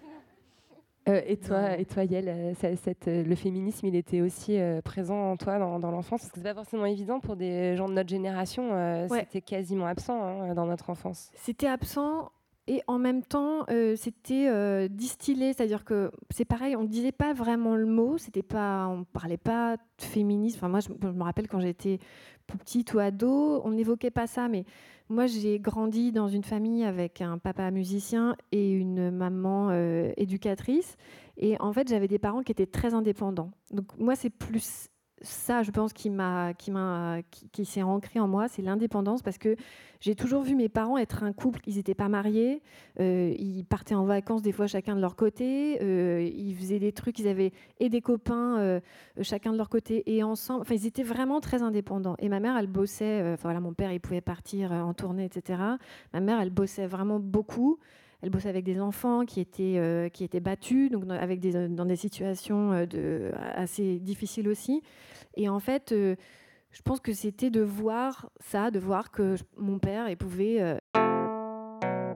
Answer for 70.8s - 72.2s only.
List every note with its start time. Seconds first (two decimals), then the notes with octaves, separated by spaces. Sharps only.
70.95 C3 F3 A3 A4
71.82 B2 F#3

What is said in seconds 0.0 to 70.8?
Et toi, et toi, Yael, ça- cette, le féminisme, il était aussi présent en toi dans, dans l'enfance? Parce que c'est pas forcément évident pour des gens de notre génération. Ouais. C'était quasiment absent hein, dans notre enfance. C'était absent et en même temps, euh, c'était euh, distillé, c'est-à-dire que c'est pareil, on ne disait pas vraiment le mot, c'était pas, on parlait pas de féminisme. Enfin, moi, je, me rappelle quand j'étais petite ou ado, on n'évoquait pas ça, mais moi, j'ai grandi dans une famille avec un papa musicien et une maman euh, éducatrice, et en fait, j'avais des parents qui étaient très indépendants. Donc moi, c'est plus ça, je pense, qui m'a, m'a, s'est ancré en moi, c'est l'indépendance, parce que j'ai toujours vu mes parents être un couple. Ils n'étaient pas mariés, euh, ils partaient en vacances des fois chacun de leur côté, euh, ils faisaient des trucs, ils avaient et des copains euh, chacun de leur côté et ensemble. Enfin, ils étaient vraiment très indépendants. Et ma mère, elle bossait. Enfin voilà, mon père, il pouvait partir en tournée, etc. Ma mère, elle bossait vraiment beaucoup. Elle bossait avec des enfants qui étaient, euh, qui étaient battus, donc dans, avec des, dans des situations euh, de, assez difficiles aussi. Et en fait, euh, je pense que c'était de voir ça, de voir que mon père pouvait.